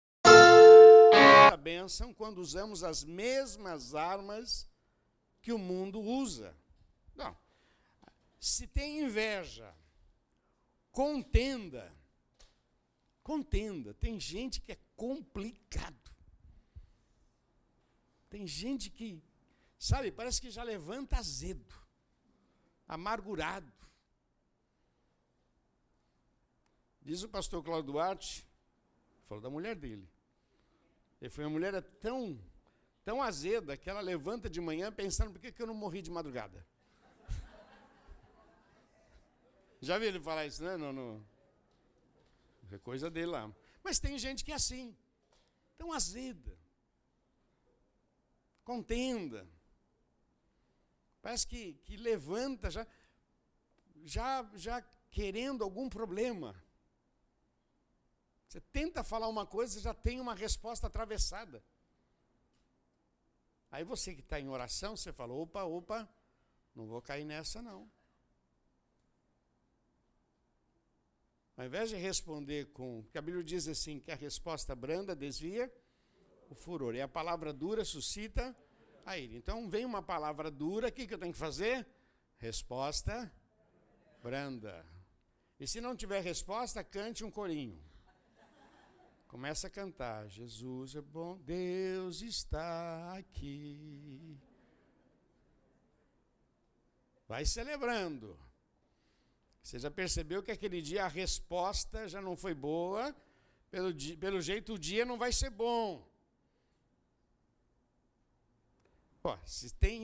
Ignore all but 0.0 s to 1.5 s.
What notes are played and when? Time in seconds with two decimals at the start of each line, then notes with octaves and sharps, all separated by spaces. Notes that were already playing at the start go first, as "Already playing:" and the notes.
0.25 F4 A4
1.14 G#3 C#4